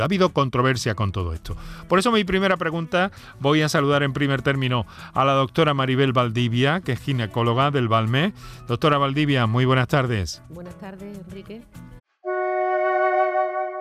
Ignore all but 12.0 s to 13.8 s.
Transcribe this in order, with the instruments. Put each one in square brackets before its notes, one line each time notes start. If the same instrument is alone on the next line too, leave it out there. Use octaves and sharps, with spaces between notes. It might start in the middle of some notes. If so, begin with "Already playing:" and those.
[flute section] F#4 D#5 F#5